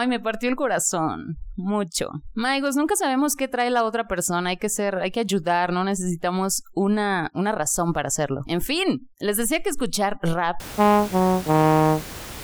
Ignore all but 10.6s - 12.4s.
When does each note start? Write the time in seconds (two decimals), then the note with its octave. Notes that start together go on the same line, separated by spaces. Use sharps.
10.79 G#3
11.13 F#3
11.47 D#3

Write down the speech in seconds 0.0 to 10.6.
me partió el corazón mucho. Maigos, nunca sabemos qué trae la otra persona, hay que ser, hay que ayudar, no necesitamos una, una razón para hacerlo. En fin, les decía que escuchar rap